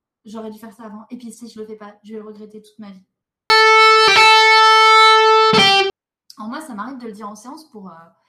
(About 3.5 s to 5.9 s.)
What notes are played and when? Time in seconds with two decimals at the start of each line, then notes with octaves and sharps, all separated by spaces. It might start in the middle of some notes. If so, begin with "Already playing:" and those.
Already playing: A4
4.08 G4
4.16 A4
5.54 A4
5.59 G4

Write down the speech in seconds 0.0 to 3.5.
J'aurais dû faire ça avant. Et puis si je ne le fais pas, je vais le regretter toute ma vie.